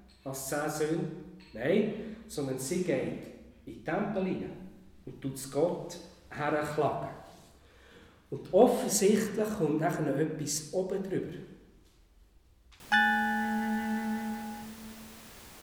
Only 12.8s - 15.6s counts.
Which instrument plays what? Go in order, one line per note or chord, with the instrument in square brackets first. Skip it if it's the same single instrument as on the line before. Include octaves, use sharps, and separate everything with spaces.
[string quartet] A3 [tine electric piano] G#5 F#6 A6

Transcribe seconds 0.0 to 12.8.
als zehn Söhne. Nein, sondern sie geht in den Tempel hinein und tut es Gott herklagen. Und offensichtlich kommt nachher etwas oben drüber.